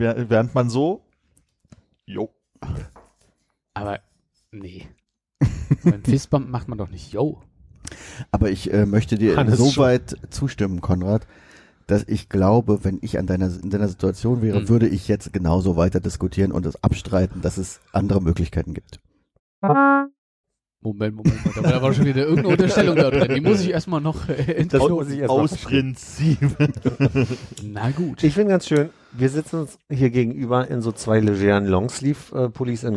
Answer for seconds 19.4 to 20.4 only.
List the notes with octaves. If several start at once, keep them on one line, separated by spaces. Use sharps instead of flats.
G3
D3
C#4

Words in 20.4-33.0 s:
Moment, Moment, Moment. Da war schon wieder irgendeine Unterstellung da drin. Die muss ich erstmal noch äh, Das muss ich erst mal Aus. Prinzip. Na gut. Ich finde ganz schön, wir sitzen uns hier gegenüber in so zwei legeren Longsleeve-Pullis in